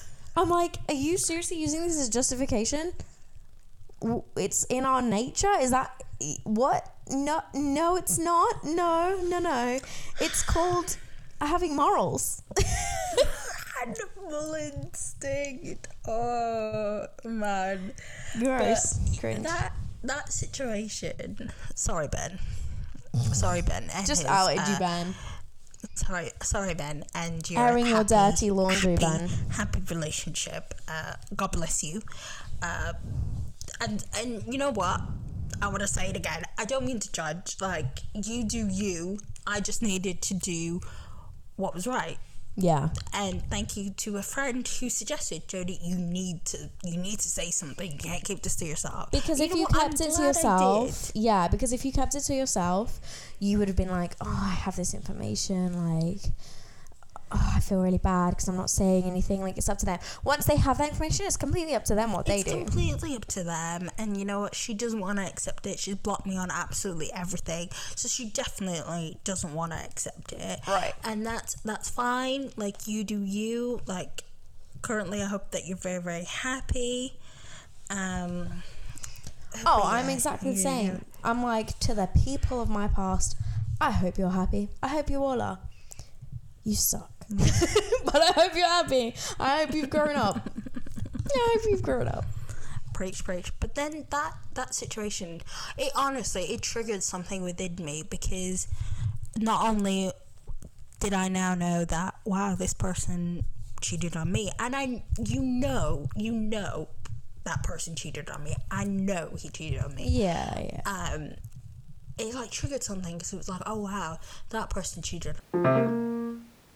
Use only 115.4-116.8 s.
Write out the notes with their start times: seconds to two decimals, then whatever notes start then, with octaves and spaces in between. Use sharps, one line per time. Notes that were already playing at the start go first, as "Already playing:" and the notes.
115.54 F3
115.64 C3
115.75 A#3
115.86 A#3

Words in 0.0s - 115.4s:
I'm like, are you seriously using this as justification? It's in our nature? Is that what? No, no, it's not. No, no, no. It's called having morals. Animal instinct. Oh man. Gross. Cringe. That that situation. Sorry, Ben. Sorry, Ben. Just his, outed you, uh, Ben. Sorry, sorry, Ben, and your Airing your dirty laundry, happy, Ben. Happy relationship. Uh, God bless you. Uh, and and you know what? I want to say it again. I don't mean to judge. Like you do you. I just needed to do what was right. Yeah. And thank you to a friend who suggested, Jodie, you need to you need to say something. You can't keep this to yourself. Because if know you what? I'm kept it to yourself, yeah, because if you kept it to yourself, you would have been like, oh, I have this information, like, oh, I feel really bad because I'm not saying anything. Like, it's up to them. Once they have that information, it's completely up to them what they it's do. It's completely up to them. And you know what? She doesn't want to accept it. She's blocked me on absolutely everything. So she definitely doesn't want to accept it. Right. And that's that's fine. Like you do you. Like currently, I hope that you're very very happy. Um. Oh, but I'm exactly the yeah. same. I'm like, to the people of my past, I hope you're happy. I hope you all are. You suck. but I hope you're happy. I hope you've grown up. I hope you've grown up. preach preach but then that that situation it honestly it triggered something within me because not only did i now know that wow this person cheated on me and i you know you know that person cheated on me i know he cheated on me Yeah, yeah. um it like triggered something because it was like oh wow that person cheated